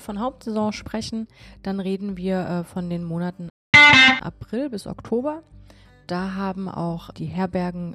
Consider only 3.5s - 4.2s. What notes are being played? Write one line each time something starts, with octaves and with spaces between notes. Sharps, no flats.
D4
C4